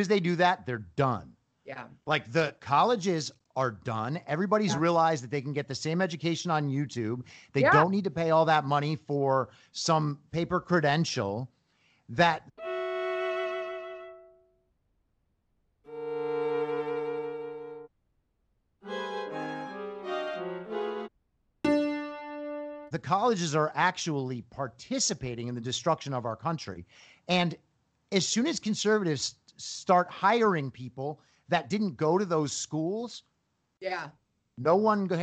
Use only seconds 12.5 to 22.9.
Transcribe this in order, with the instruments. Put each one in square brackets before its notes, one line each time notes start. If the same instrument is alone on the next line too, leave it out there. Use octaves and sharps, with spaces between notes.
[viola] F#4 E5
D3 A#4
[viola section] G3 A3 G#4 B4 C5 G#5
D#3 C4 G#5
G3 G#4
D4 F#4 D#5 F5 G5
F3 F#3
A3 F4 F#4 G#4 B4
[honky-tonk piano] D4